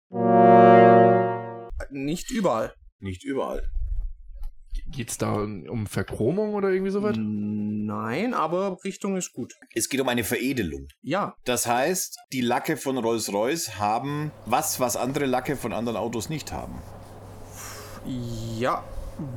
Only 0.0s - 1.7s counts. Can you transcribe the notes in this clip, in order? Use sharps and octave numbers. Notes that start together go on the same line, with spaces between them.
A#2 F#3 A#3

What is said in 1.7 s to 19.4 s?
nicht überall. Nicht überall. Geht's da um Verchromung oder irgendwie sowas? Nein, aber Richtung ist gut. Es geht um eine Veredelung. Ja, Das heißt, die Lacke von Rolls-Royce haben was, was andere Lacke von anderen Autos nicht haben. ja.